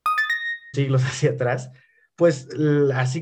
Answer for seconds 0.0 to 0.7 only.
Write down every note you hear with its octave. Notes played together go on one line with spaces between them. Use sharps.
D#6
A6
A#6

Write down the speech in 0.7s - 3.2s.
siglos hacia atrás, pues así